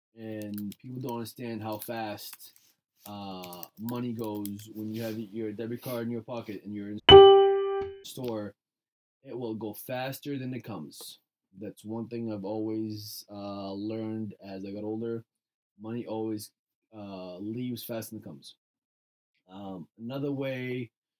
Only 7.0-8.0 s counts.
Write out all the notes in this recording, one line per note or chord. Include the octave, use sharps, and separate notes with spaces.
G4 F#7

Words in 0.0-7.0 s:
and people don't understand how fast uh, money goes when you have your debit card in your pocket and you're in